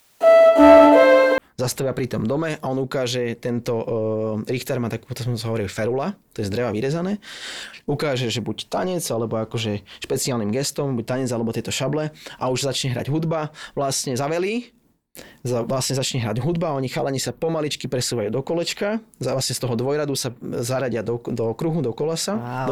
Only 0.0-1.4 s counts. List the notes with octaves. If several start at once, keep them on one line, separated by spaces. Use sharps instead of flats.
E5
D4 E5
C5